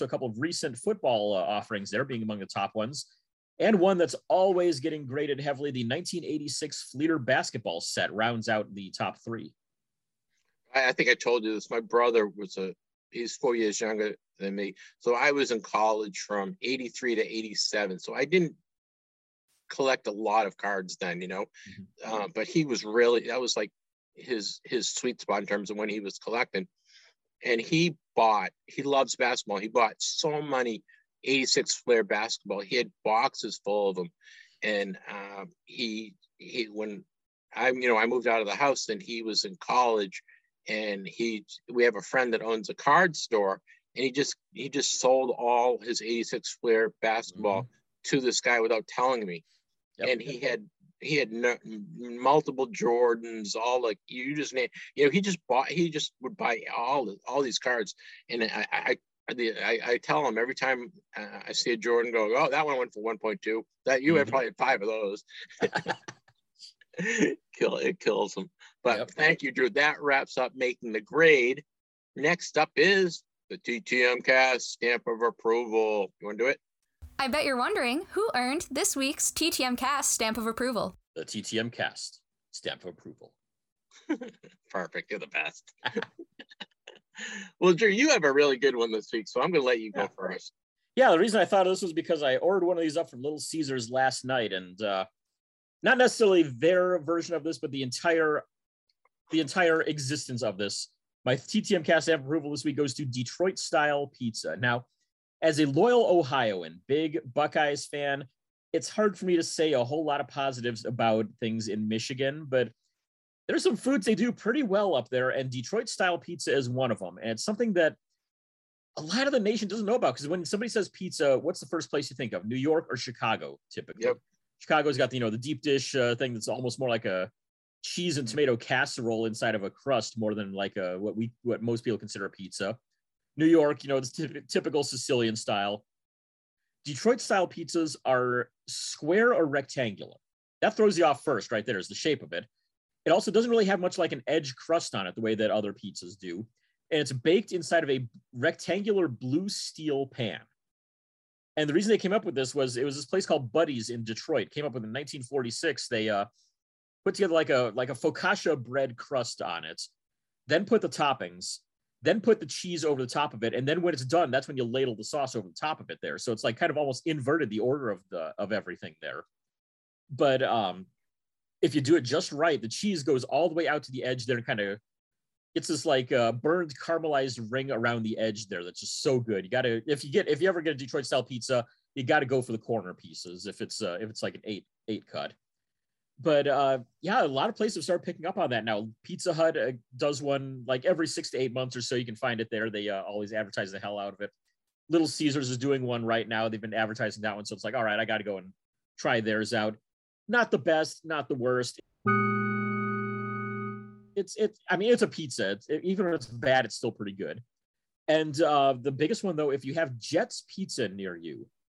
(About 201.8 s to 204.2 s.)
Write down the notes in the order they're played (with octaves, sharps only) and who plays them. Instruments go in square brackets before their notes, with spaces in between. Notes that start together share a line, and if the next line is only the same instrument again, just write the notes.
[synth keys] A#2 G#3 G4 D#6 F#6 C#7